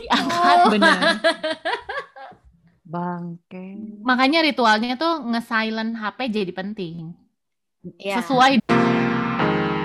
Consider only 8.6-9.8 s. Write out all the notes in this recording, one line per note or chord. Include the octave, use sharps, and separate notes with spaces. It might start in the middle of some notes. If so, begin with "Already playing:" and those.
C#2 C3 F3 A#3 F4
F2 D#3 G#3